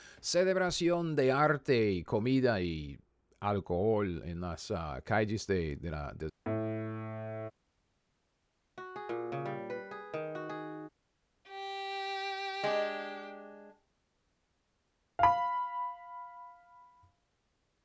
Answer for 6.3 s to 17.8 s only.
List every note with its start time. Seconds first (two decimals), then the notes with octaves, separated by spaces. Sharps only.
6.46 A2
8.78 F#4
8.96 G#4
9.09 A#2
9.32 C#3
9.46 G3
9.70 B4
9.91 G#4
10.14 D#3
10.35 F#4
10.49 G#4
11.48 G4
12.63 G#3 D4
15.19 F5 B5